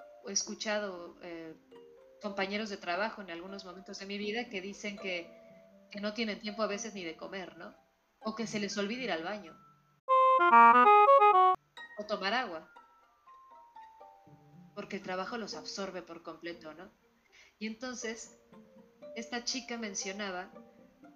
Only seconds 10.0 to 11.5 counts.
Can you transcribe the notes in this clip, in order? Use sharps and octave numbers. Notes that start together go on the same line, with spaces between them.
C5
F4
A#3
B3
G#4
C#5
G#4
F#4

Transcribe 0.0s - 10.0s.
he escuchado eh, compañeros de trabajo en algunos momentos de mi vida que dicen que, que no tienen tiempo a veces ni de comer, ¿no? O que se les olvida ir al baño,